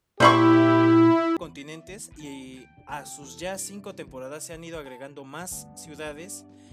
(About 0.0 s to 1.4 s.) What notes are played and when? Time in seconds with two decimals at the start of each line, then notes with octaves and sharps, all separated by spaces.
0.20 A#2 E4 G4 C5 B5 C#6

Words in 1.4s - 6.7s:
continentes y a sus ya cinco temporadas se han ido agregando más ciudades